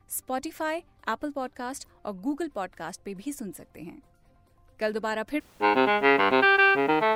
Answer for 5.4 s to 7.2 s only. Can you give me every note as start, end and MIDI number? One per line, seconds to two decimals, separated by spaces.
5.61 5.71 44
5.75 5.86 48
5.86 5.96 56
6.02 6.14 49
6.18 6.26 43
6.31 6.41 48
6.42 6.56 67
6.58 6.76 67
6.76 6.84 49
6.88 6.96 51
7.01 7.13 57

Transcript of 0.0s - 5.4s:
स्पॉटिफाई एप्पल पॉडकास्ट और गूगल पॉडकास्ट पे भी सुन सकते हैं। कल दोबारा फिर